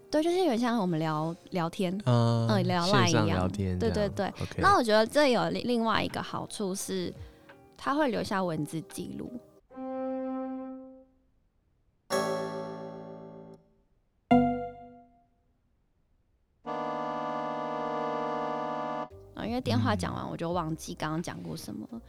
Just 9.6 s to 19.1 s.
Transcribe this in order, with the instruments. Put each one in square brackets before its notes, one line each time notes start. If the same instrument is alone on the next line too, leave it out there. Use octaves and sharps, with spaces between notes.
[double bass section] C4
[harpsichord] A1 A2 G3 C#5 E5
[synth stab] G1 B3 F5
[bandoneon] D#3 A#3 B3 D4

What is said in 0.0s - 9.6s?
对，就是有点像我们聊聊天。嗯嗯聊赖一样上聊天对，对对那我觉得这有另另外一个好处是，它会留下文字记录。